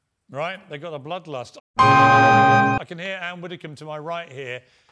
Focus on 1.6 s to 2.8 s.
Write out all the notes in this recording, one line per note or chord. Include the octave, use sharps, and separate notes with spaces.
A#2 C#3 G#3 G5 C6 D#6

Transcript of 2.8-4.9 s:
I can hear Anne Widdecombe to my right here